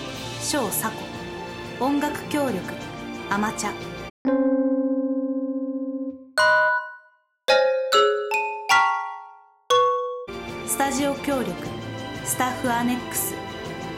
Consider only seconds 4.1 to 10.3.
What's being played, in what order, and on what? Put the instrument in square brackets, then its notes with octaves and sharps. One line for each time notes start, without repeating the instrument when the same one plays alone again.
[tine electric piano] C4 C#4 C5
[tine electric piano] D#5 C6 [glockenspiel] B5 F#6
[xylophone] C5 C#5 D#5 G#5 F6 A#6
G#4 C#5 E6 F#6
A5 D#7
G5 A5 A#5 C#6 F6 B6
B4 C#6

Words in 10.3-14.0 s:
スタジオ協力スタッフアネックス。